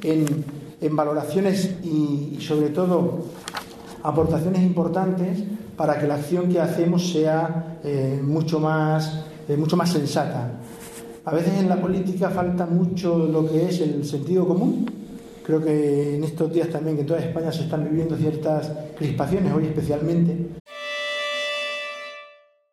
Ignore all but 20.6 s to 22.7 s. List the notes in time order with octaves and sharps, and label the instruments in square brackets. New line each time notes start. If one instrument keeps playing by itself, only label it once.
[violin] D5 E5